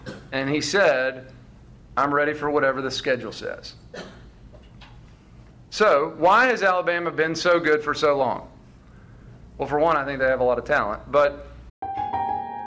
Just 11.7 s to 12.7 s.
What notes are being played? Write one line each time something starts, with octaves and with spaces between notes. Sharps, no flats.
G5
G#5
G5 A#5
G#5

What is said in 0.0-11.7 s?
and he said, I'm ready for whatever the schedule says. So, why has Alabama been so good for so long? Well, for one, I think they have a lot of talent, but